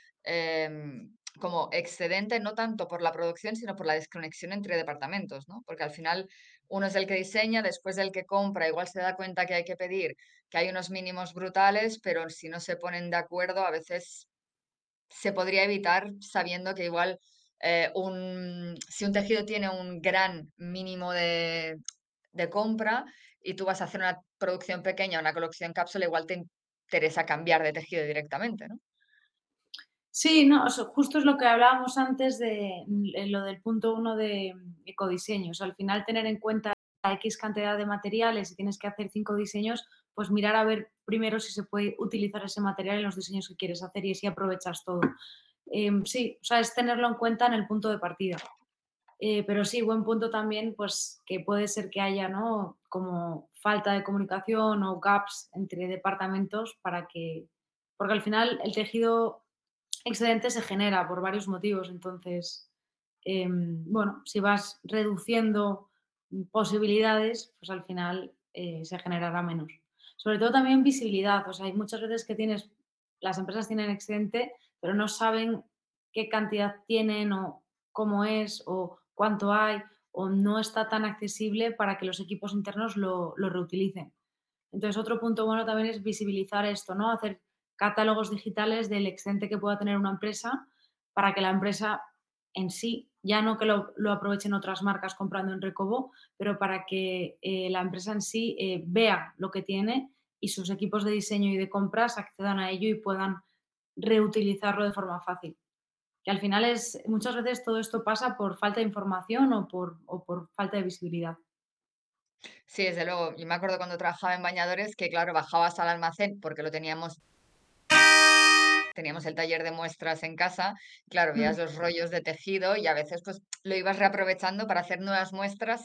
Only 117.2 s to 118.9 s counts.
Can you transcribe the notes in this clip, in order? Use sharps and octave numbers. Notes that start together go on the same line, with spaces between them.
D#4 G4 D#5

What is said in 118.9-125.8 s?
teníamos el taller de muestras en casa. Claro, veías Mm. los rollos de tejido y a veces pues lo ibas reaprovechando para hacer nuevas muestras